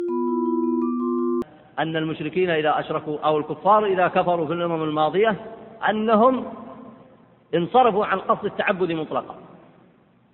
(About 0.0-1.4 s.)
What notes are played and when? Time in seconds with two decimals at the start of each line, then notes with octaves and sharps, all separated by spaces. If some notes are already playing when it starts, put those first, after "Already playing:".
Already playing: F4
0.08 B3 B5
0.27 E4
0.46 E4
0.64 B3
0.82 B3 D6
1.00 F4 C6
1.18 F4